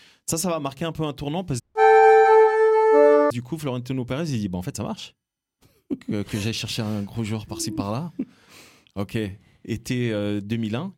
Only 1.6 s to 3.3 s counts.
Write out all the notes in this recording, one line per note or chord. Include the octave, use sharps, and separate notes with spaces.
A4 G5
A4
A4
A4
A4
D4